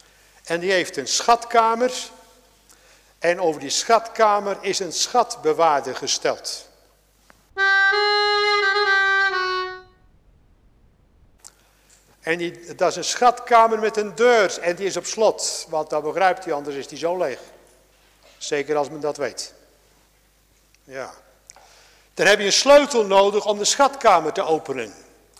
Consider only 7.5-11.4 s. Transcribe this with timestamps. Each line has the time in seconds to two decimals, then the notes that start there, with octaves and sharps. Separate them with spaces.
7.58 G4
7.92 G#4
8.62 G4
8.74 G#4
8.85 G4
9.32 F#4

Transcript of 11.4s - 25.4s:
En die, dat is een schatkamer met een deur en die is op slot. Want dat begrijpt hij, anders is die zo leeg. Zeker als men dat weet. Ja. Dan heb je een sleutel nodig om de schatkamer te openen.